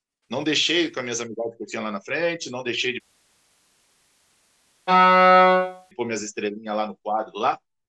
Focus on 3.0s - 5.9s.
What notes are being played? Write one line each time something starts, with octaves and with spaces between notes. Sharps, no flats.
F#3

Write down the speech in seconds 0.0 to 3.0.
Não deixei com as minhas amizades que eu tinha lá na frente, não deixei de